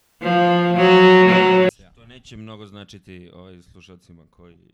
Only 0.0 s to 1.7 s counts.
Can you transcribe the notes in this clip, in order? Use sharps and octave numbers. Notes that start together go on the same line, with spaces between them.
F3
F#3
F#3